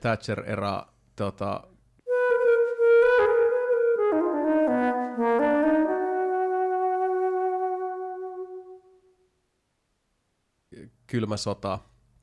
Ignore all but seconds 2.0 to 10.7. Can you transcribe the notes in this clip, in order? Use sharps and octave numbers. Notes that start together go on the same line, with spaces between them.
B4
A#4
B4
A#4
A#4
B4
G#4
A#4
B4
B4
A#4
G#4
D#4
F4
D4
D#4
B3
A#3
D4
D#4
F#4